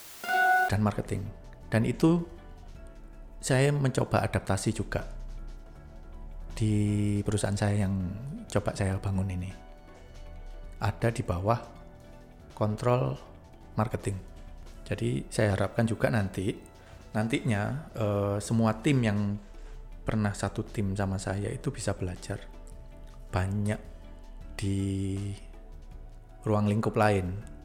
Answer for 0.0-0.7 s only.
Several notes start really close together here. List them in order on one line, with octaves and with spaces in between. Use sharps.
F5 F#5 F#4